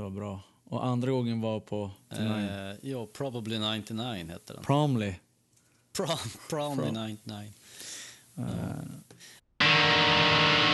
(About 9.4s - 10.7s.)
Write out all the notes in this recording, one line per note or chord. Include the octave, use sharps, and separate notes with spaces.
D3 D#3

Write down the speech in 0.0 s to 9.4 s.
var bra. Och andra gången var på. Eh, jo, Probably 99 hette den. Promly. Prom, Probably Prom. 99. Eh,